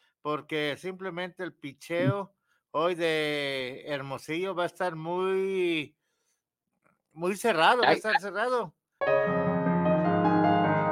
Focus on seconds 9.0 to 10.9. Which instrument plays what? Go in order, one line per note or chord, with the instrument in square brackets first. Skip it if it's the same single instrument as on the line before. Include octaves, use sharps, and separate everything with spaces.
[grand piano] C#5
C#3 D#5
F2
F2
F3
D#3 D#5
G#2 F5
D#3 G#5
G#2 F5
D#3 D#4